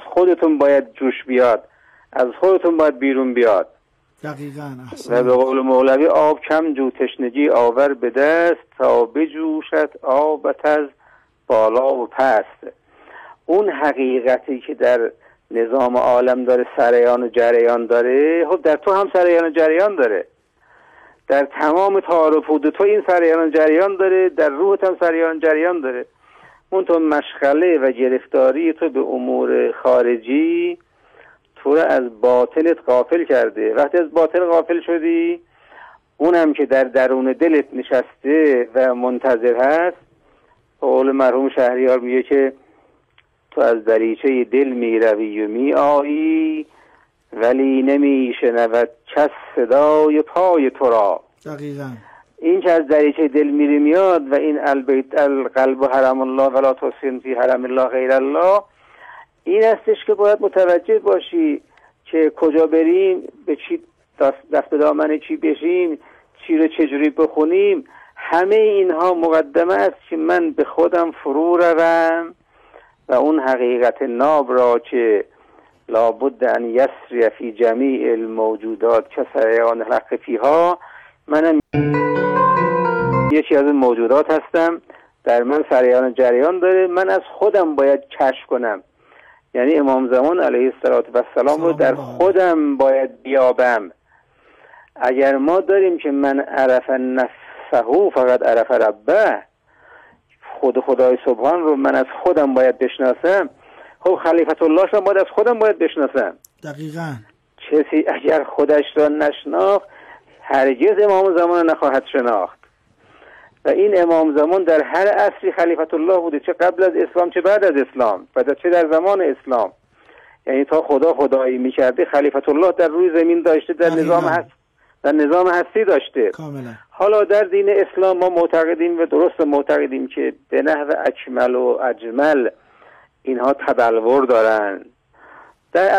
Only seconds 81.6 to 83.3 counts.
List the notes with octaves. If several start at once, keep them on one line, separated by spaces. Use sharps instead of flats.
D3
B4
F#3 B4
C5
F3 B4
A#4
C2
C5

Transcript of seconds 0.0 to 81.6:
خودتون باید جوش بیاد از خودتون باید بیرون بیاد. دقیقا و به قول مولوی آب کم جو تشنگی آور به دست تا بجوشد آبت از بالا و پست. اون حقیقتی که در نظام عالم داره سریان و جریان داره خب در تو هم سریان و جریان داره. در تمام تعارف حدود تو این سریان و جریان داره در روحت هم سریان و جریان داره. اون تو مشغله و گرفتاری تو به امور خارجی تو رو از باطلت غافل کرده. وقتی از باطل غافل شدی اونم که در درون دلت نشسته و منتظر هست قول مرحوم شهریار میگه که تو از دریچه دل می روی و می آیی ولی نمی شنود کس صدای پای تو را. دقیقا. این که از دریچه دل میری میاد و این البیت القلب حرم الله ولا توسین فی حرم الله غیر الله این استش که باید متوجه باشی که کجا بریم به چی دست به دامن چی بشیم چی رو چجوری بخونیم. همه اینها مقدمه است که من به خودم فرو روم و اون حقیقت ناب را که لابد ان یسری فی جمیع الموجودات که سریان حق فیها. منم